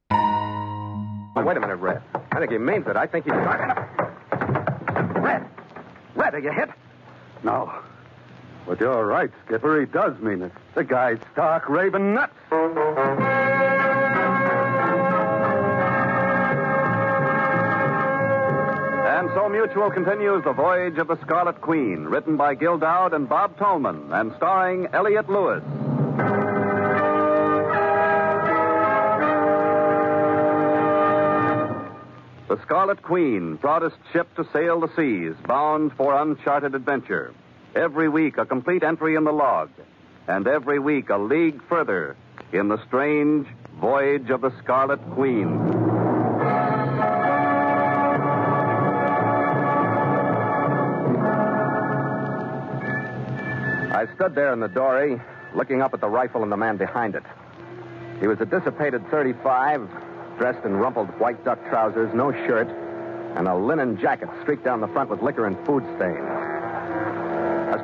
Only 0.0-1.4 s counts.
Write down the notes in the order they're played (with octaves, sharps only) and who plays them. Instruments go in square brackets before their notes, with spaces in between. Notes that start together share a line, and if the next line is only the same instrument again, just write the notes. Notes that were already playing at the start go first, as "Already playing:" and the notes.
[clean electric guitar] G#2 [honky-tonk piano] A#5 B5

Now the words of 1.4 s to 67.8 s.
Oh, him. wait a minute, Red. I think he means it. I think he's. Red! Red, are you hit? No. But you're right, Skipper. He does mean it. The guy's stark raving nuts. Mutual continues The Voyage of the Scarlet Queen, written by Gil Doud and Bob Tallman, and starring Elliott Lewis. The Scarlet Queen, proudest ship to sail the seas, bound for uncharted adventure. Every week, a complete entry in the log, and every week, a league further in the strange voyage of the Scarlet Queen. I stood there in the dory, looking up at the rifle and the man behind it. He was a dissipated 35, dressed in rumpled white duck trousers, no shirt, and a linen jacket streaked down the front with liquor and food stains. I was